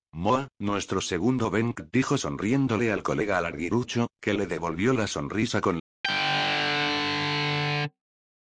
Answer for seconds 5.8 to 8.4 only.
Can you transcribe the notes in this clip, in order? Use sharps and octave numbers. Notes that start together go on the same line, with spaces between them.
D3 G5